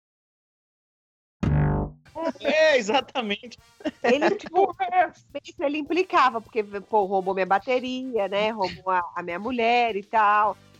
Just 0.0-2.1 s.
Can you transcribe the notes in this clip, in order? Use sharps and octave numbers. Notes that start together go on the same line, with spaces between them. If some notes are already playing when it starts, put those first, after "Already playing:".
G1 D2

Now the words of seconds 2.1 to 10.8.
É, exatamente. Ele, tipo, ele implicava, porque, pô, roubou minha bateria, né? Roubou a, a minha mulher e tal.